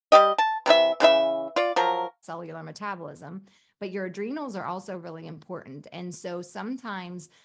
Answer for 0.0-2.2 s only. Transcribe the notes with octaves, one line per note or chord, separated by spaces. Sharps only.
G3 A#3 G4 D#5
A5
C3 E3 D4 E5
C#3 E3 E4 E5
F4 D5
F3 F#3 A#4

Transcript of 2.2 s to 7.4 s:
cellular metabolism but your adrenals are also really important. And so sometimes